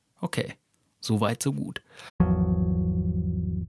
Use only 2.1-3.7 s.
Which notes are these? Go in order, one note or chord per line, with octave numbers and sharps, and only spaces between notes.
G#1 E2 F3 F#3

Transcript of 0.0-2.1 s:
Okay, so weit, so gut.